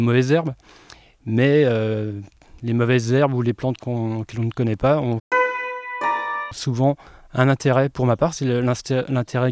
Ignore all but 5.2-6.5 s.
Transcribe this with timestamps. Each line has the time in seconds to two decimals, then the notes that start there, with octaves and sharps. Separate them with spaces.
5.32 B4
6.01 D5 A#5